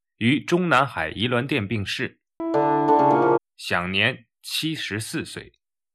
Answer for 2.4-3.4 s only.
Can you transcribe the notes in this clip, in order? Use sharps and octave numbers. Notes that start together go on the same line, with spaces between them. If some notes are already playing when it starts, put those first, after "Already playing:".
Already playing: E4
D3 D4
D3 D4
C#3 C#4
A#2 A#3
F3